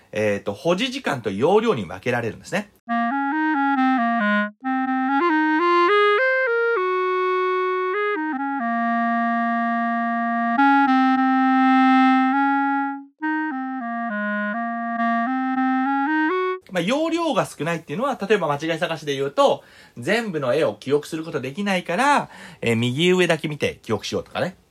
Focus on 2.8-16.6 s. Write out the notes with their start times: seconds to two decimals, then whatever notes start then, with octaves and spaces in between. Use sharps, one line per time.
2.89 A#3
3.11 C#4
3.33 D#4
3.55 C#4
3.76 C4
3.98 A#3
4.20 G#3
4.64 C4
4.86 C4
5.09 C#4
5.20 F4
5.30 D#4
5.60 F4
5.89 G#4
6.19 C5
6.47 A#4
6.77 F#4
7.94 G#4
8.16 D#4
8.33 C4
8.38 C#4
8.60 A#3
10.58 C#4
10.87 C4
11.17 C4
12.33 C#4
13.22 D#4
13.52 C4
13.81 A#3
14.10 G#3
14.54 A#3
14.98 A#3
15.27 C4
15.56 C4
15.86 C#4
16.07 D#4
16.30 F#4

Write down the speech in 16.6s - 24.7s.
まあ、容量が少ないっていうのは、例えば間違い探しで言うと、全部の絵を記憶することできないから、えー右上だけ見て記憶しようとかね。